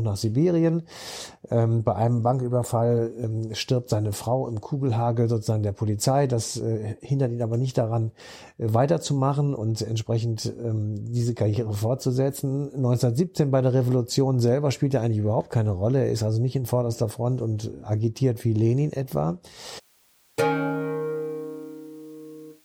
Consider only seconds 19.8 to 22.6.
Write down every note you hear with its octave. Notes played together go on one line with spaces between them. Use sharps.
D#3 C#4